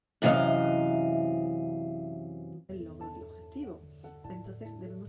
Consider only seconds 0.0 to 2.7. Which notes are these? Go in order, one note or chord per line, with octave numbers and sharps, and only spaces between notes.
F#2 C3 E3 D#5 F5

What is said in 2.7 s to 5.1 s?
el logro del objetivo. Entonces debemos